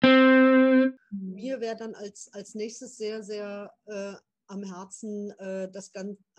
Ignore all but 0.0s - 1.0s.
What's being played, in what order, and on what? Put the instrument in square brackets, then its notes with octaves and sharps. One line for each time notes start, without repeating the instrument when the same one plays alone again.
[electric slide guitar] C4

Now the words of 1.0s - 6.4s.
Mhm. Mir wäre dann als, als nächstes sehr, sehr äh, am Herzen äh, das, äh,